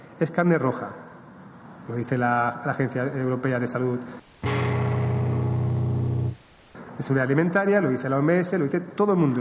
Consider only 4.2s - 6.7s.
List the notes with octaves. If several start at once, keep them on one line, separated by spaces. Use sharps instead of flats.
F#2 B2 G#4 G#5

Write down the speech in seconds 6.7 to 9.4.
de Seguridad Alimentaria, lo dice la OMS, lo dice todo el mundo.